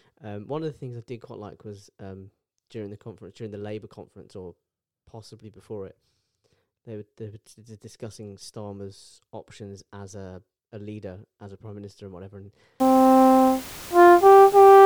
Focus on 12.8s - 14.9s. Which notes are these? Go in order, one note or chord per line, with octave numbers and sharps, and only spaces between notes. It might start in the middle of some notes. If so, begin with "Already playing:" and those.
Already playing: C4
F4
G4
G4